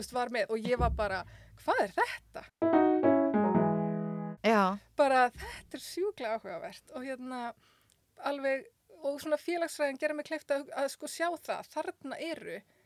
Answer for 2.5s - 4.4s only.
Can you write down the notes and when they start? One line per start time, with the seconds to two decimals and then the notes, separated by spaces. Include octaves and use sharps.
2.62 E4
2.73 D#4 F#4
3.03 C#4 E4
3.34 G#3
3.44 F#3
3.54 E3 G#3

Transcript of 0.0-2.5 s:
veist, var með og ég var bara, hvað er þetta?